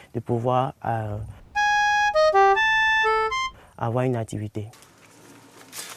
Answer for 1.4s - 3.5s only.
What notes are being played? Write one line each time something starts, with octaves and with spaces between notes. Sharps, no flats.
G#5
D#5
G4
A5
A4
C6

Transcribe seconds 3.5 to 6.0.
avoir une activité.